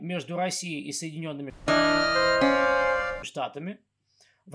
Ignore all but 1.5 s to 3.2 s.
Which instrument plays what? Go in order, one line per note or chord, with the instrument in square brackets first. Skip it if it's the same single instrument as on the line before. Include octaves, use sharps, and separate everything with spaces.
[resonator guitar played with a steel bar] E3 [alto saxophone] D4 [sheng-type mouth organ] D#5 F6
[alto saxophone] C5
[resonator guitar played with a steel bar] C#4 [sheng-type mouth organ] D5 F5